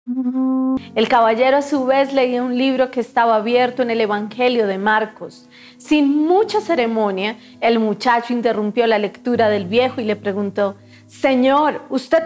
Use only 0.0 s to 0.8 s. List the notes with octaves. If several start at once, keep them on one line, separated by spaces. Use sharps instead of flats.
B3
C4
B3
C4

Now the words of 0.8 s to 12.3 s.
El caballero a su vez leía un libro que estaba abierto en el Evangelio de Marcos. Sin mucha ceremonia, el muchacho interrumpió la lectura del viejo y le preguntó, Señor, ¿usted